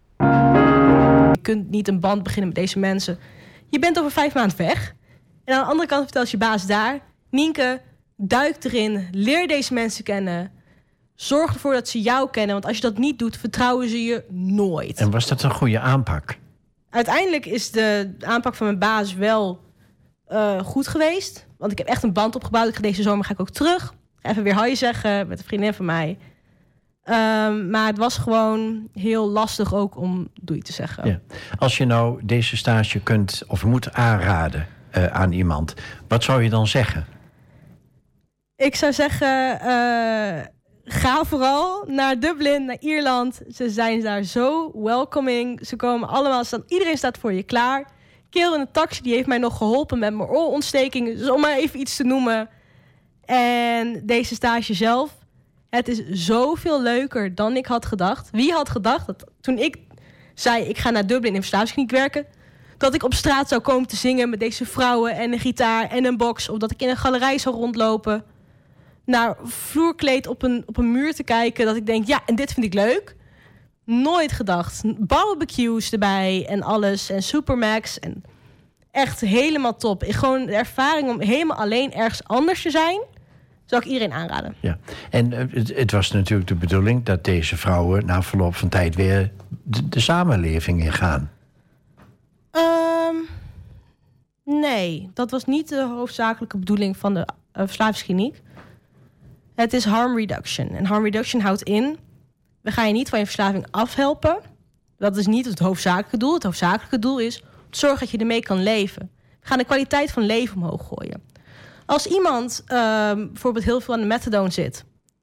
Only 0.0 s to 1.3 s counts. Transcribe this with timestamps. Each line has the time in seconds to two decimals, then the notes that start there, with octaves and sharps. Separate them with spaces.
0.20 C#2 C#3 A#3 F4
0.54 D#3 C#4 G#4
0.87 D#2 C#3 A#3 D#4 A#4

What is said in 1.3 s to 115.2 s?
Je kunt niet een band beginnen met deze mensen. Je bent over vijf maanden weg. En aan de andere kant vertelt je baas daar... Nienke, duik erin. Leer deze mensen kennen. Zorg ervoor dat ze jou kennen. Want als je dat niet doet, vertrouwen ze je nooit En was dat een goede aanpak? uiteindelijk is de aanpak van mijn baas wel eh, goed geweest. Want ik heb echt een band opgebouwd. Ik ga deze zomer ga ik ook terug. Even weer hoi zeggen met een vriendin van mij. Ehm, maar het was gewoon heel lastig ook om doei te zeggen. Ja. Als je nou deze stage kunt of moet aanraden eh, aan iemand, wat zou je dan zeggen? Ik zou zeggen, eh, ga vooral naar Dublin, naar Ierland. Ze zijn daar zo welcoming. Ze komen allemaal, staan, iedereen staat voor je klaar. Kerel in de taxi die heeft mij nog geholpen met mijn oorontsteking. Dus om maar even iets te noemen. En deze stage zelf, het is zoveel leuker dan ik had gedacht. Wie had gedacht dat toen ik zei ik ga naar Dublin in verslavingskliniek werken... dat ik op straat zou komen te zingen met deze vrouwen en een gitaar en een box... of dat ik in een galerij zou rondlopen naar vloerkleed op een, op een muur te kijken. Dat ik denk, ja, en dit vind ik leuk. Nooit gedacht. Barbecues erbij en alles. En Supermax. En echt helemaal top. Ik, gewoon de ervaring om helemaal alleen ergens anders te zijn. Zou ik iedereen aanraden. Ja. En eh, het, het was natuurlijk de bedoeling dat deze vrouwen na verloop van tijd weer de, de samenleving ingaan. Ehm, nee, dat was niet de hoofdzakelijke bedoeling van de uh, verslavingskliniek. Het is harm reduction. En harm reduction houdt in... we gaan je niet van je verslaving afhelpen. Dat is niet het hoofdzakelijke doel. Het hoofdzakelijke doel is zorgen dat je ermee kan leven. We gaan de kwaliteit van leven omhoog gooien. Als iemand uh, bijvoorbeeld heel veel aan de methadone zit...